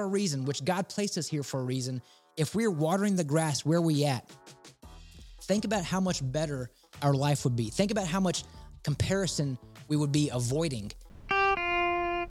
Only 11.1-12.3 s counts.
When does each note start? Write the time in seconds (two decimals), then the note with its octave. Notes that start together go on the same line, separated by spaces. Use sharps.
11.31 G4
11.57 F4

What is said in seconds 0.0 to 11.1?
a reason, which God placed us here for a reason. If we're watering the grass where we at, think about how much better our life would be. Think about how much comparison we would be avoiding